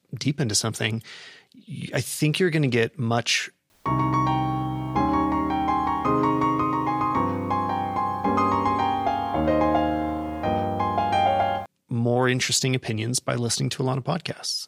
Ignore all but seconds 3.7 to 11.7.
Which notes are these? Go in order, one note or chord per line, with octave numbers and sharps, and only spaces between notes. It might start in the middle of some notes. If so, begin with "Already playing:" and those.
C2 C3 D#3 A#5 C#6
A#5 C#6
A#5 C#6
G5 A#5
D#2 D#3 G3 C#4 G#5 C6
A#5 C#6
A#5 C#6
G5 A#5
G#5 C6
A#5 C#6
C3 D#3 G#3 C4 C6 D#6
A#5 C#6
A#5 C#6
C6 D#6
A#5 C#6
G#5 C6
C6 D#6
G2 F3 C4 A#5 C#6
G#5 C6
G5 A#5
G#5 C6
G2 G3 A#3 C#4 G#5 C6
C6 D#6
A#5 C#6
G#5 C6
G5 A#5
F5 G#5
D#2 D#3 A#3 C#5 F5
C5 D#5
G#5 C6
F5 G#5
G2 F3 A#3 D#5 G5
G#5 C6
F5 G#5
D#5 G5
C#5 F5
F5 G#5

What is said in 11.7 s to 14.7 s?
more interesting opinions by listening to a lot of podcasts.